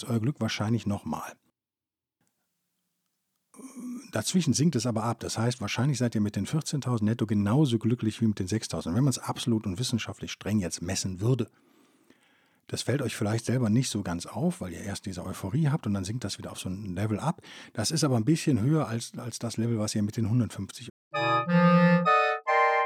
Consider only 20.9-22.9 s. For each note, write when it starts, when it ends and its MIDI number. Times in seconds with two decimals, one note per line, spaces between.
21.14 21.38 47
21.14 21.38 50
21.14 21.38 64
21.14 21.38 74
21.14 21.38 80
21.14 21.38 87
21.47 21.98 52
21.47 21.98 53
22.06 22.32 69
22.06 22.32 74
22.06 22.32 75
22.06 22.32 78
22.06 22.32 87
22.48 22.83 70
22.48 22.83 74
22.48 22.83 75
22.48 22.83 79
22.48 22.83 81
22.48 22.83 84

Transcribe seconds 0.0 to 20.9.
euer Glück wahrscheinlich nochmal. Dazwischen sinkt es aber ab. Das heißt, wahrscheinlich seid ihr mit den 14.000 netto genauso glücklich wie mit den 6.000. Wenn man es absolut und wissenschaftlich streng jetzt messen würde, das fällt euch vielleicht selber nicht so ganz auf, weil ihr erst diese Euphorie habt und dann sinkt das wieder auf so ein Level ab. Das ist aber ein bisschen höher als, als das Level, was ihr mit den 150